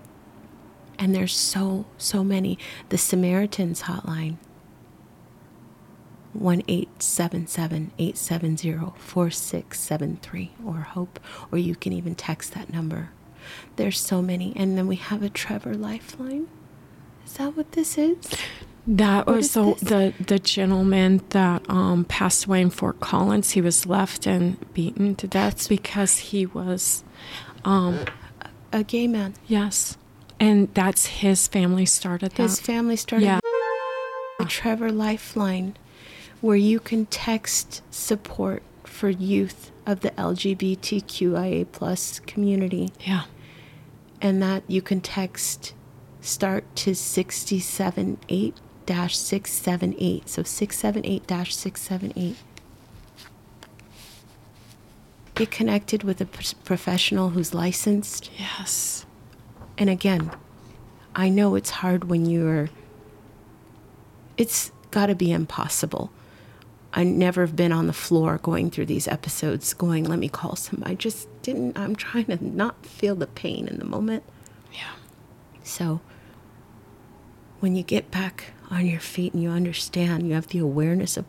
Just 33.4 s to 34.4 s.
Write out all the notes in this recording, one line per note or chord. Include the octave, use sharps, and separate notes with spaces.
A#4
C5
A5
C5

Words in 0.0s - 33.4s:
And there's so, so many. The Samaritans hotline 1 877 870 4673 or HOPE, or you can even text that number. There's so many. And then we have a Trevor Lifeline. Is that what this is? That What was the, this? the the gentleman that um, passed away in Fort Collins. He was left and beaten to death because he was, um, A gay man. yes, and that's his family started that. His family started Yeah.